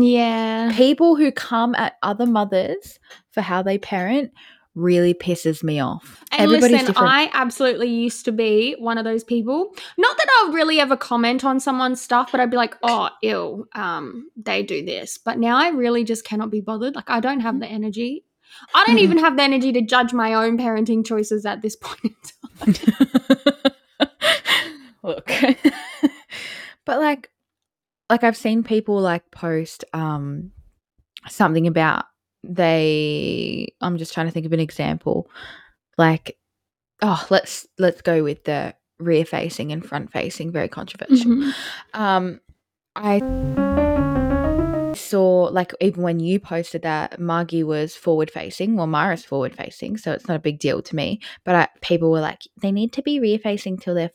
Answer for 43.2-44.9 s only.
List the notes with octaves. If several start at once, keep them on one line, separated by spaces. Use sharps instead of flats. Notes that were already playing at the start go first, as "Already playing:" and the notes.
Already playing: C4
F1
C#3
G3 C#4
D#2
D4
F1
D3 C#4
E1 C4
D2 C#4
E1 D#4
C#3 E4
D#4